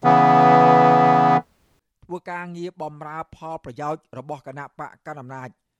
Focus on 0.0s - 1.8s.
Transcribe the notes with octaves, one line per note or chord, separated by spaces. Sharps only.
C#3 E3 B3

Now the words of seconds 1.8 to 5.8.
ធ្វើការងារបម្រើផលប្រយោជន៍របស់គណៈបកកណ្ដាលអំណាច